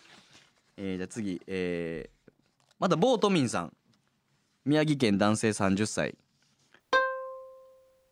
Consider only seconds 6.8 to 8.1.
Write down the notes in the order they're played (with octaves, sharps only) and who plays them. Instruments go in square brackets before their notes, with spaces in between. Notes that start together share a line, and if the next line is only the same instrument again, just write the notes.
[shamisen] C5